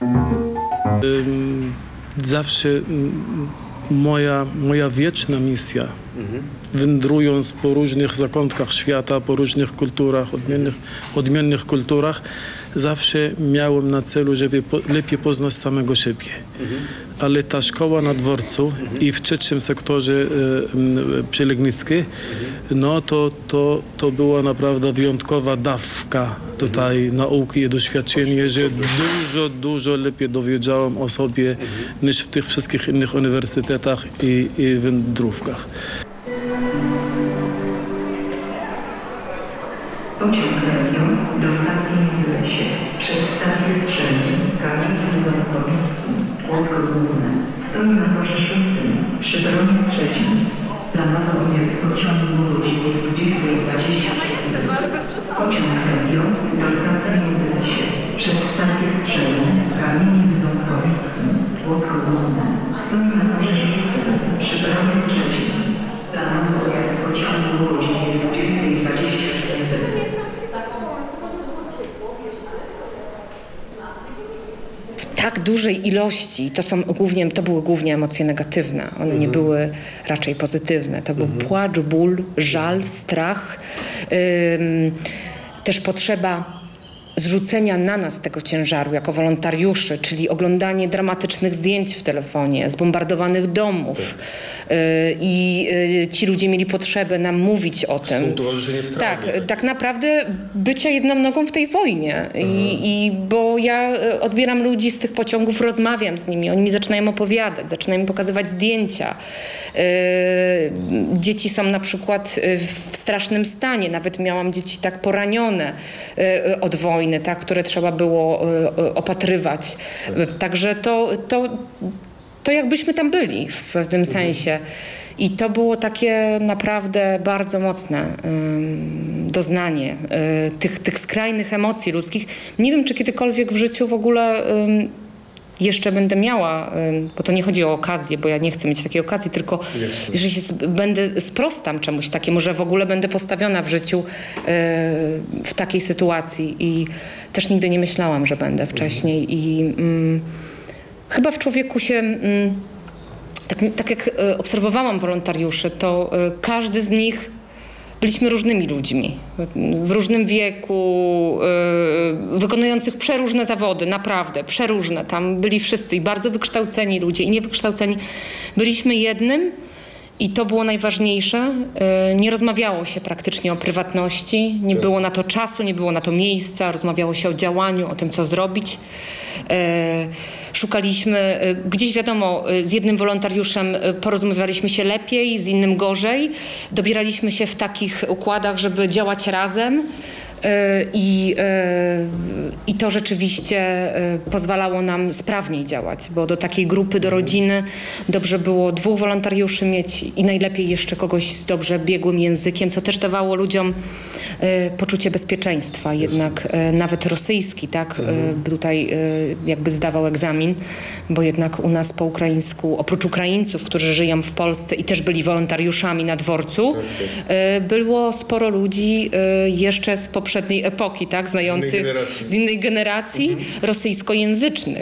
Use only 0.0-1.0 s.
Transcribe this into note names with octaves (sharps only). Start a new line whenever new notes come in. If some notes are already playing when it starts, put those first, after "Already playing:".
B2
D#2
A#3
A5
F#5
G#2